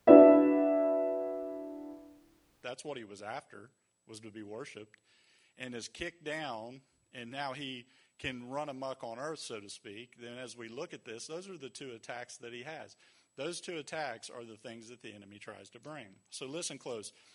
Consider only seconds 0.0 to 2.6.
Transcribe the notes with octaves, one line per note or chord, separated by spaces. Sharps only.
D4 E4 F#4 B4 D5 E5